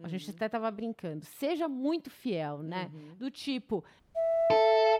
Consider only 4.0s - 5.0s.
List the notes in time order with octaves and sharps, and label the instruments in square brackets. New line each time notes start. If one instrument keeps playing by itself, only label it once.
[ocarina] E5
[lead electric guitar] A4